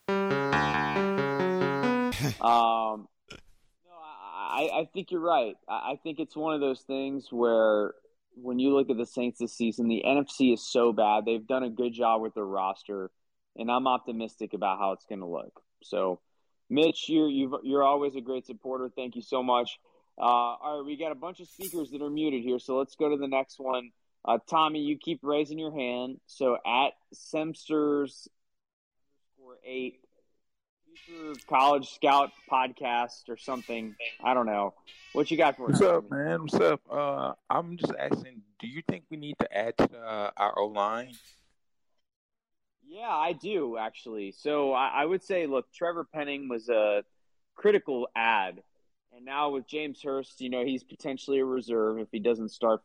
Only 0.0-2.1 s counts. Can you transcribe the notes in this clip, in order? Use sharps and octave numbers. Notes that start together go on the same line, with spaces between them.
G3
C#3
D2
D2
G3
C#3
F#3
C#3
B3